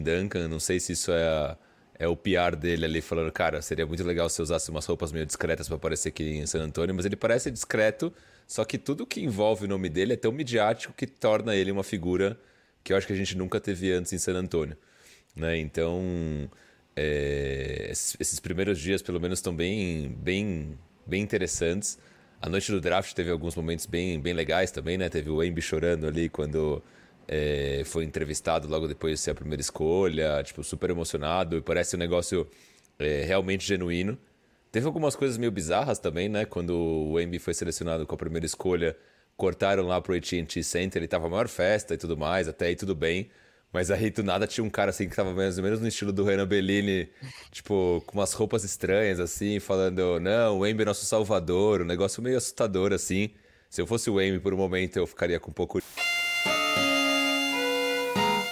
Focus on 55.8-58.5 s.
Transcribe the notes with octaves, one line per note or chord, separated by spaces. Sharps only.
F5
D4 A4 D#5
C#4
B4
D#2 G#3 F5 A#5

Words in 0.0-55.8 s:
Duncan, não sei se isso é a é o PR dele ali falando, cara, seria muito legal se usasse umas roupas meio discretas para aparecer aqui em San Antônio, mas ele parece discreto, só que tudo que envolve o nome dele é tão midiático que torna ele uma figura que eu acho que a gente nunca teve antes em San Antônio, né? Então, é, esses primeiros dias pelo menos estão bem, bem, bem interessantes. A noite do draft teve alguns momentos bem, bem legais também, né? Teve o Embi chorando ali quando é, foi entrevistado logo depois de ser a primeira escolha, tipo, super emocionado e parece um negócio é, realmente genuíno. Teve algumas coisas meio bizarras também, né? Quando o Embi foi selecionado com a primeira escolha, cortaram lá pro AT&T Center, ele tava a maior festa e tudo mais, até aí tudo bem. Mas aí do nada tinha um cara assim que tava mais ou menos no estilo do Renan Bellini, tipo, com umas roupas estranhas assim, falando, não, o Wemby é nosso salvador, um negócio meio assustador assim. Se eu fosse o Wemby por um momento eu ficaria com um pouco